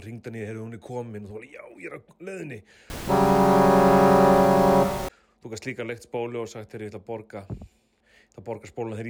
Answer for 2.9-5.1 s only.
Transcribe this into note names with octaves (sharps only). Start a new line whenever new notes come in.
C#3 F#3 G3